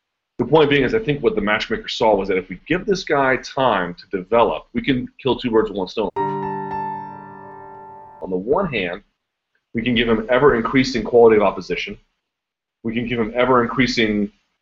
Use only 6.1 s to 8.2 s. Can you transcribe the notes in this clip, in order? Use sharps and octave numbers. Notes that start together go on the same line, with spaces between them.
D3 G3 A#5
A5
A5